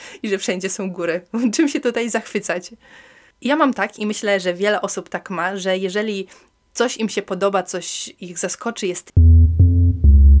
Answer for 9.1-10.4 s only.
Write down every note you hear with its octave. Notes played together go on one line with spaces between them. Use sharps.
E2
F2
C#2